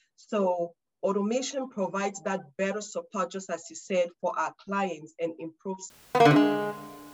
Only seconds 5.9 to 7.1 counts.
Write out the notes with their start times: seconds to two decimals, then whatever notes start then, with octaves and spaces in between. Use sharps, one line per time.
6.15 B3
6.20 A#3
6.25 D3
6.31 C3
6.36 G#3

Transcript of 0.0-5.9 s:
So automation provides that better support, just as you said, for our clients and improves